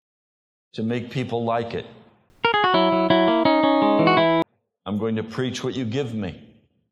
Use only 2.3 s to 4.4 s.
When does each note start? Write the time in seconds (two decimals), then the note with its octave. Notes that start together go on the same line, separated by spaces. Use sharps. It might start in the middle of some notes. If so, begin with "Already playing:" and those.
2.45 A#4
2.54 G#4
2.64 F#4
2.74 F#3 E4
2.92 F#3
3.10 F#3 E4
3.28 A#3
3.45 C#4 D#4
3.63 C#4
3.82 G#3
3.99 E3
4.07 F#4
4.17 E3 E4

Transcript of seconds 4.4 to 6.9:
I'm going to preach what you give me.